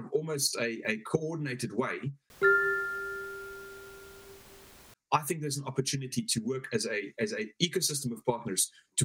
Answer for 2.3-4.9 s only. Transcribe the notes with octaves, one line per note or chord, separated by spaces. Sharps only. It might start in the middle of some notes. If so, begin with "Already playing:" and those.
G4 F6 A6